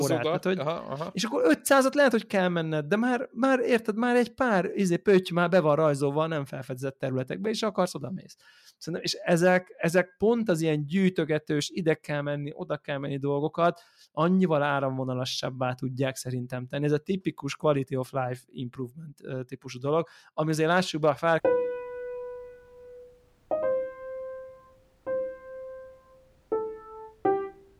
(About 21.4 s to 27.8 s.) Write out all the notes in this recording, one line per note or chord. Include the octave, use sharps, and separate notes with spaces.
B4
D#5
C5
C5
A4
G4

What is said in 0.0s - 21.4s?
órát. Tehát, hogy, aha, aha. És akkor 500-at lehet, hogy kell menned, de már, már érted, már egy pár izé, pötty már be van rajzolva nem felfedezett területekbe, és akarsz oda mész. Szerintem, és ezek, ezek pont az ilyen gyűjtögetős, ide kell menni, oda kell menni dolgokat, annyival áramvonalassabbá tudják szerintem tenni. Ez a tipikus quality of life improvement típusú dolog, ami azért lássuk be, a Far